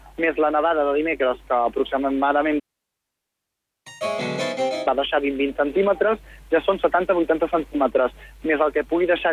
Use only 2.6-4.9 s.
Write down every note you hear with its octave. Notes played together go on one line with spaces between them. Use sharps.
A#5
G#3 E4 C#5 D#5
B2 D3 F#3 G#3
B3 C#4 D#4 E4 C5 A5
C4 G4
D#4 E4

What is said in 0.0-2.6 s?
més la nevada de dimecres, que aproximadament